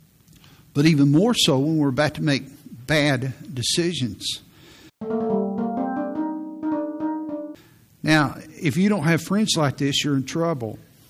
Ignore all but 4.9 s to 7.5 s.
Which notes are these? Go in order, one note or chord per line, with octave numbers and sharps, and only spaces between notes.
A3
A#3
A3
G3
A#3
C4
D4
D#4
D#4
D4
D#4
D4